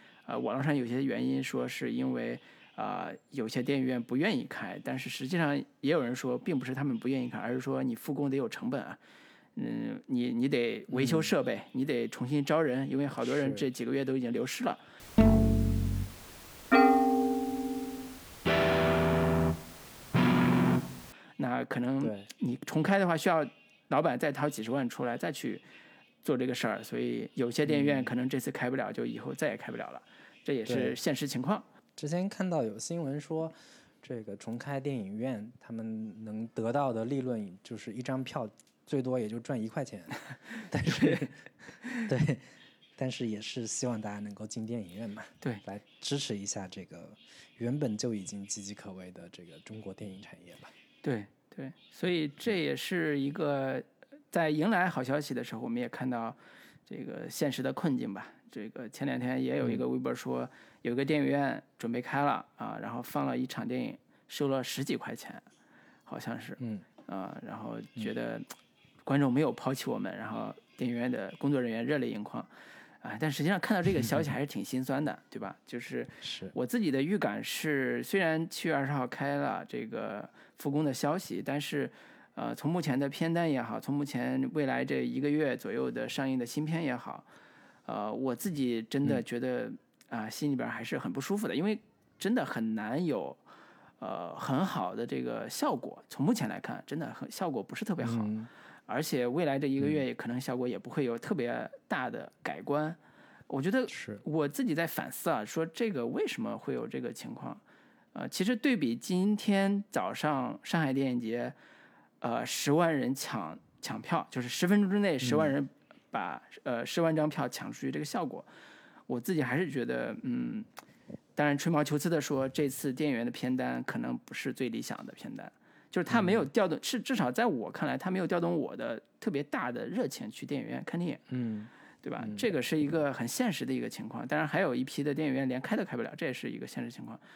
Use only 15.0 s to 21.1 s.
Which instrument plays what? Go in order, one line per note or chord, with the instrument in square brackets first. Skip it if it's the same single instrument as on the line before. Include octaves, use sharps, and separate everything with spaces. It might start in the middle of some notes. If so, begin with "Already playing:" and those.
[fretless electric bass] F#1 C#2 A3
[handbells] C4 C#4 G#4 A#4 G5
[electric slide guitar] E2 G4 B4 D5 E5
C3 F3 F#3 B3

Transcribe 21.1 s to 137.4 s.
那可能你重开的话，需要老板再掏几十万出来再去做这个事儿，所以有些电影院可能这次开不了，就以后再也开不了了，这也是现实情况。之前看到有新闻说，这个重开电影院，他们能得到的利润就是一张票最多也就赚一块钱，但是对，但是也是希望大家能够进电影院嘛，对，来支持一下这个原本就已经岌岌可危的这个中国电影产业吧。对对，所以这也是一个在迎来好消息的时候，我们也看到这个现实的困境吧。这个前两天也有一个微博说，有一个电影院准备开了啊，然后放了一场电影，收了十几块钱，好像是，嗯啊，然后觉得观众没有抛弃我们，然后电影院的工作人员热泪盈眶。啊，但实际上看到这个消息 还是挺心酸的，对吧？就是是，我自己的预感是，虽然七月二十号开了这个复工的消息，但是，呃，从目前的片单也好，从目前未来这一个月左右的上映的新片也好，呃，我自己真的觉得啊、心里边还是很不舒服的，因为真的很难有呃很好的这个效果。从目前来看，真的很效果不是特别好。嗯而且未来这一个月可能效果也不会有特别大的改观。我觉得是我自己在反思啊，说这个为什么会有这个情况？呃，其实对比今天早上上海电影节，呃，十万人抢抢票，就是十分钟之内十万人把、呃十万张票抢出去这个效果，我自己还是觉得，嗯，当然吹毛求疵的说，这次电影院的片单可能不是最理想的片单。就是他没有调动，是至少在我看来，他没有调动我的特别大的热情去电影院看电影，嗯对吧？这个是一个很现实的一个情况。当然，还有一批的电影院连开都开不了，这也是一个现实情况。